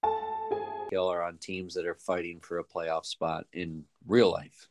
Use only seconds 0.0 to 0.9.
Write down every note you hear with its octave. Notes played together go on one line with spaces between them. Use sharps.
A4 A5
G#4 G#5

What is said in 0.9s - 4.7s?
Hill are on teams that are fighting for a playoff spot in real life.